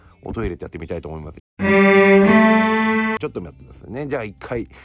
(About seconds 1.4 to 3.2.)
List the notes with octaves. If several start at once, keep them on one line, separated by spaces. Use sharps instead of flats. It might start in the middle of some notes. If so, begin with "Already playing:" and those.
G3
A3